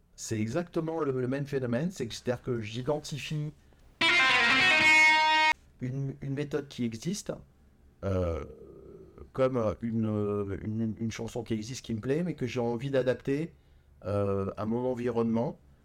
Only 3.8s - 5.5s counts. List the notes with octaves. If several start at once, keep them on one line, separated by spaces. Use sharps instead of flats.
E4
F4
C4
B3
A#3
C4
F#4
D#4
D#4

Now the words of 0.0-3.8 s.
C'est exactement le, même phénomène. C'est-à-dire que j'identifie